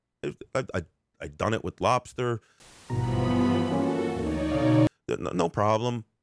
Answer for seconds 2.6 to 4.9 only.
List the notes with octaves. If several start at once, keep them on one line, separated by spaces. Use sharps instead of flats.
G#1 G2 B2 E3 F3 B3 A#5 B5
D#6
A#3 C#4 F4 F#4 A4
D2 E3 D#4 C#5 D5
B2 D3 F5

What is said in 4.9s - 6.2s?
no, problem.